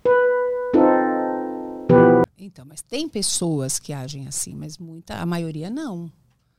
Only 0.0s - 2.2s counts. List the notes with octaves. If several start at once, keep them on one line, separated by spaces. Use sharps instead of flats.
B4
C4 D#4 F4 A4
B2 E3 F3 B3 G4 B4